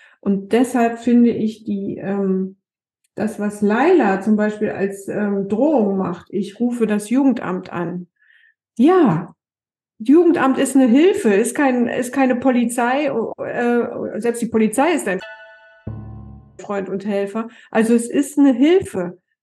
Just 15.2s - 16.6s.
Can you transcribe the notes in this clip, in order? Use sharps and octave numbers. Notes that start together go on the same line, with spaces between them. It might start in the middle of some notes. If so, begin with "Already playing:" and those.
E5 A5 F#6
C#2 A2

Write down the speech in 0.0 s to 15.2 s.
Und deshalb finde ich die, ähm, das, was Laila zum Beispiel als ähm, Drohung macht, ich rufe das Jugendamt an. Ja, Jugendamt ist eine Hilfe, ist kein, ist keine Polizei, äh, selbst die Polizei ist ein